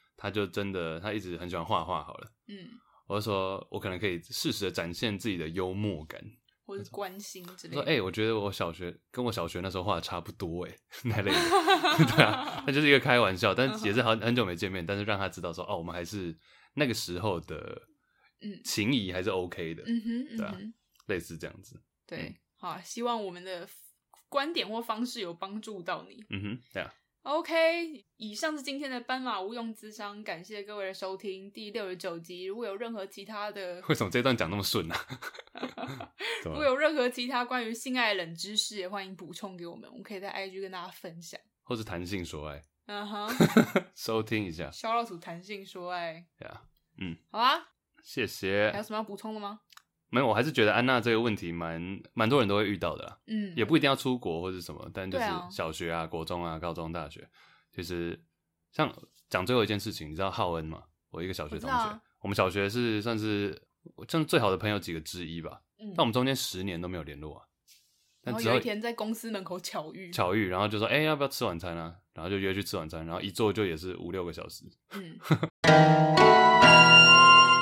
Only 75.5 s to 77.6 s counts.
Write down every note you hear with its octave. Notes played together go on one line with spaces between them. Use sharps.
D#3 E3
A3 F#4 B5
B2 E3 F6 F7
C6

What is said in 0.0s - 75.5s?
他就真的他一直很喜欢画画，好了，嗯，我就说我可能可以适时的展现自己的幽默感，或者关心之类的。说哎、欸，我觉得我小学跟我小学那时候画的差不多，哎， 那类的，对啊，那就是一个开玩笑，但也是很很久没见面，但是让他知道说哦，我们还是。那个时候的 情谊还是 OK 的，嗯哼，对啊，类似这样子，对，好，希望我们的观点或方式有帮助到你，嗯哼，对啊，OK，以上是今天的斑马无用之商，感谢各位的收听，第六十九集。如果有任何其他的，为什么这段讲那么顺 呢？如果有任何其他关于性爱冷知识，也欢迎补充给我们，我们可以在 IG 跟大家分享，或是谈性说爱。嗯哼，收听一下。小老鼠谈性说爱，对啊，嗯，好啊，谢谢。还有什么要补充的吗？没有，我还是觉得安娜这个问题蛮蛮多人都会遇到的啦。嗯，也不一定要出国或者什么，但就是小学啊、国中啊、高中、大学，其实像讲最后一件事情，你知道浩恩吗？我一个小学同学，我，们小学是算是像最好的朋友几个之一吧。嗯，但我们中间十年都没有联络啊。然后有一天在公司门口巧遇，巧遇，然后就说：“哎、欸，要不要吃晚餐啊？”然后就约去吃晚餐，然后一坐就也是五六个小时。嗯，